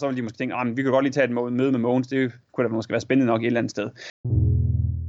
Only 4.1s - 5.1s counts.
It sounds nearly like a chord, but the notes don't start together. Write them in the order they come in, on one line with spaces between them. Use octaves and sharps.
B2 G#2 E2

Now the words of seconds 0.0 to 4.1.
så vil de måske tænke, ah, at vi kan godt lige tage et møde med Mogens, det kunne da måske være spændende nok et eller andet sted.